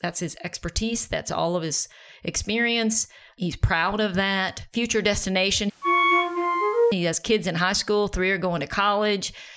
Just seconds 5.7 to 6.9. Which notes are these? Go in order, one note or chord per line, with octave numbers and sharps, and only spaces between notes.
F4 C#6
F4
F4 C6
G#4
A#4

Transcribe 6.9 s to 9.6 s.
He has kids in high school. Three are going to college